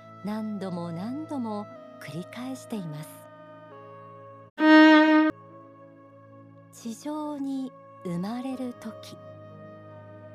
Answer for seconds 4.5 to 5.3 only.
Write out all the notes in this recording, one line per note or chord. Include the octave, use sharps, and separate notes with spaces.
D#4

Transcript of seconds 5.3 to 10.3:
地上に生まれる時